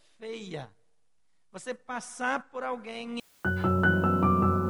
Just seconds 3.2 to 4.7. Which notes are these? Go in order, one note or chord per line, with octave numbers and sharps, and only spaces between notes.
F#2 F#6
F#2 E6
E3 F#6
B3 E6
F#2 D6
F#2 E6